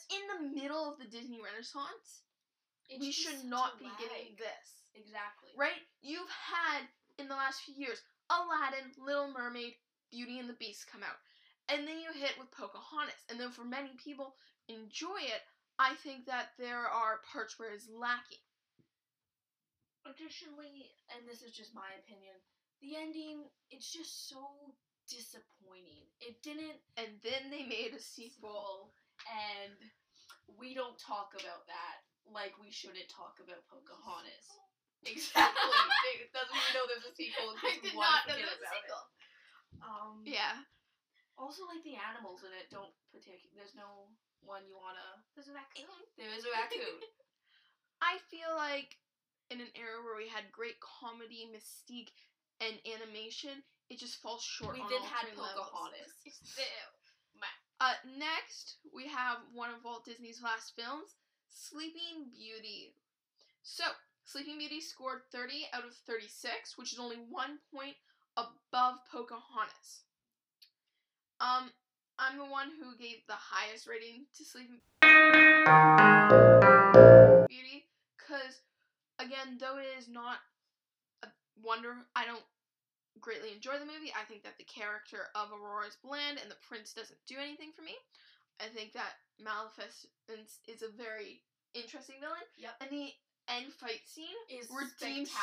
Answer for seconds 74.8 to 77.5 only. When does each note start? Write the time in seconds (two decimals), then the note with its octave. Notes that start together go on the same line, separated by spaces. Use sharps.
75.02 D#4
75.34 D#4
75.66 D#3
75.98 G#3
76.30 A#1
76.62 G3
76.94 A#1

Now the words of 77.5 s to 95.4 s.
Beauty because, again, though it is not a wonder, I don't greatly enjoy the movie. I think that the character of Aurora is bland and the prince doesn't do anything for me. I think that Maleficent is a very interesting villain. Yep. And the end fight scene is redeems